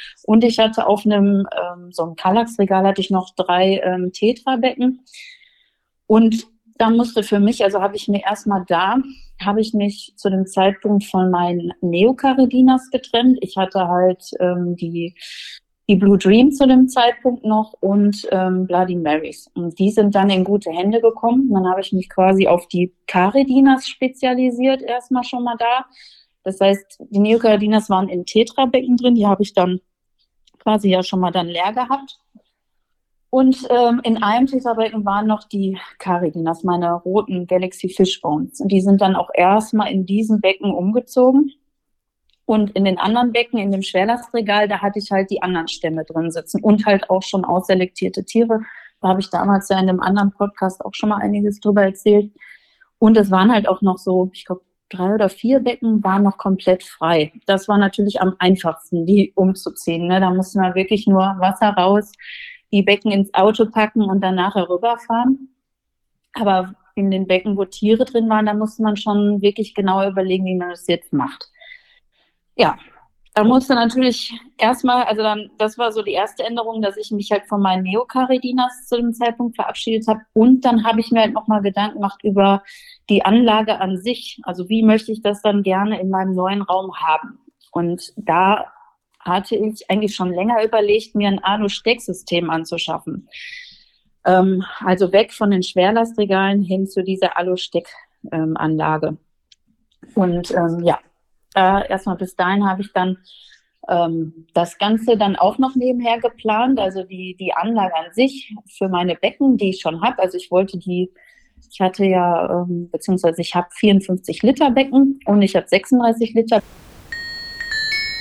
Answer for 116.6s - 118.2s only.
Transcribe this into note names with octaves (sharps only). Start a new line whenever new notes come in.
A#6
A#6
A6
C#7